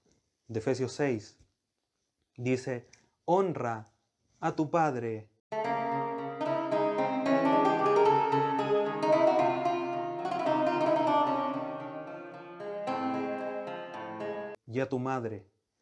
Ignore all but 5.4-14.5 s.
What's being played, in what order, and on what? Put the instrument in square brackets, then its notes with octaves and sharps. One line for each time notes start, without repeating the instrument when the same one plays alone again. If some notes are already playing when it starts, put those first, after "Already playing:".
[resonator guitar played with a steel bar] A3
C#3 A#3
C#3
C#3
D#4
C#3 E4
G#3 D#4
C#3 C4
E3 C#4
D4
G#3
G4
C#3
G#4
A#4
C#3 A4
C#3 A4
G#3 G#4
D#3
D#4
C3 E4
F#4
C3 F4
C3 F4
D#3
F#3
F#4
F4
E4
C3 D#4
F4
D#3
D#4
E4
C3 D#4
D4
C3 C#4
D#3
D#3
F3
F3
G#3
A2 C4
G#3
G#3
F3
A2
G#3